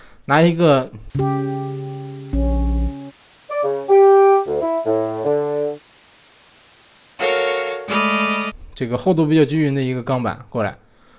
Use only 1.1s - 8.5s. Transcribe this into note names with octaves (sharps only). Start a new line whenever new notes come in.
C#3 G4
A#1 C#4
D5
C#3
G4
D2
E4
A2
D3
F#4 A4 A#4 C#5 F5
G#3 A3 D5 D#5 B5 F6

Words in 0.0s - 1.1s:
拿一个